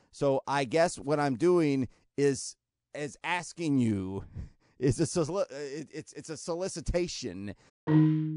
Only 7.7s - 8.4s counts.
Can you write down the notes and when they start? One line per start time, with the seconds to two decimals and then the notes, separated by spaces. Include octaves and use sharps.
7.87 D#3 D#4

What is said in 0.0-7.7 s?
So I guess what I'm doing is is asking you is a uh, it's it's a solicitation